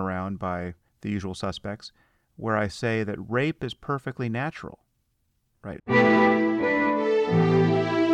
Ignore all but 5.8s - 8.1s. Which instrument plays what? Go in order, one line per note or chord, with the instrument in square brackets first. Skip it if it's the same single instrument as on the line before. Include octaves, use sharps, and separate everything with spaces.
[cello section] B2 A3 G4 B4 [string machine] E4
[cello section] A3 D4 B4
[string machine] A4
[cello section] A2 E3 B3 [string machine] G4
[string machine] E4